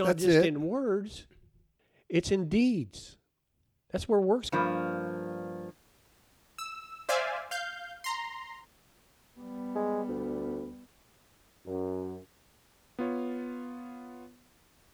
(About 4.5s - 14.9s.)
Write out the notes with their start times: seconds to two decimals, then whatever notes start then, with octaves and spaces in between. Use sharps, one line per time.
4.52 G2 F3 A#3
6.58 E6
7.09 C5 D5 E5 F5 G#5
7.51 F5 G6
8.04 A#5 C6
9.39 G3 B3
9.75 G#3
10.08 D2
11.65 F#2
12.99 B3 F4 C#5